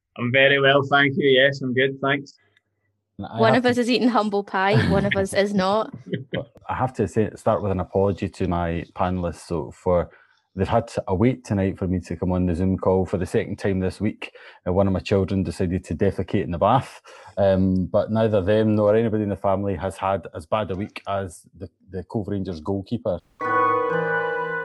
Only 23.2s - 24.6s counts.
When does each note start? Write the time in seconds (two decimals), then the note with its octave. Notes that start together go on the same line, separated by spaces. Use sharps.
23.41 A2 D#3 B3 B4 C#6
23.90 E3 C5 D5 F#6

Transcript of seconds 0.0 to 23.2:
I'm very well, thank you. Yes, I'm good. Thanks. One of to... us is eating humble pie. One of us is not. I have to say, start with an apology to my panelists. So for they've had to wait tonight for me to come on the Zoom call for the second time this week. Uh, one of my children decided to defecate in the bath, um, but neither them nor anybody in the family has had as bad a week as the, the Cove Rangers goalkeeper.